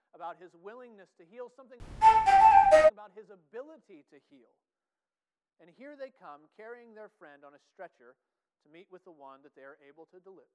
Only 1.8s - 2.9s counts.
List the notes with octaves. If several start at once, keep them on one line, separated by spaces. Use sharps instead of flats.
A5
G5
A5
G5
D#5